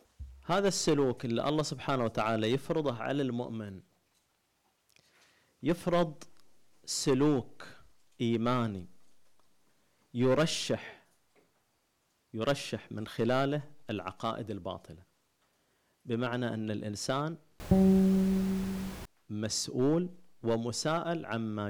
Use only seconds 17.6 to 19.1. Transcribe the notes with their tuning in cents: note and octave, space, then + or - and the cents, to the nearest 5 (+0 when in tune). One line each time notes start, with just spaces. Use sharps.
G3 -45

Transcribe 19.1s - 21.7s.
مسؤول ومساءل عما